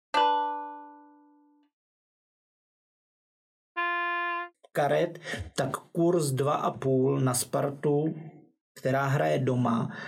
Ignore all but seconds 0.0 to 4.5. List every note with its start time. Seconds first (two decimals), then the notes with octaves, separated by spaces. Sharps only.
0.14 D4 B4
3.77 F4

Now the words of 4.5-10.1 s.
karet, tak kurz 2,5 na Spartu která hraje doma,